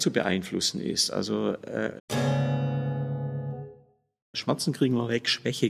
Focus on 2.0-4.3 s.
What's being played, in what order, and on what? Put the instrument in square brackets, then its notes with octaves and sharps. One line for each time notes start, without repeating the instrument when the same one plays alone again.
[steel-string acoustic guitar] D2 G#2 C#3 B3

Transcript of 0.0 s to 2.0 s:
zu beeinflussen ist. Also äh,